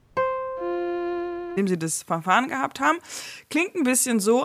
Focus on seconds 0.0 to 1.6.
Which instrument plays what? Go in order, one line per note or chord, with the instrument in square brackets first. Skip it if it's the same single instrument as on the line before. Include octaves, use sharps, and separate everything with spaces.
[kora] C5
[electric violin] F4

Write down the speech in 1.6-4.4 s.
dem sie das Verfahren gehabt haben. Klingt ein bisschen so,